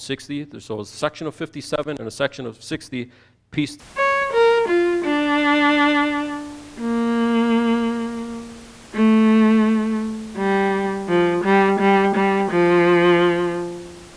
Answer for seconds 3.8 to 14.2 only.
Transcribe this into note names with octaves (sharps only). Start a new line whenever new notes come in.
C#5
A#4
F4
D4
A#3
A3
G3
F3
G3
G3
G3
F3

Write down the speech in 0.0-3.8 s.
60. So a section of 57 and a section of 60 pieced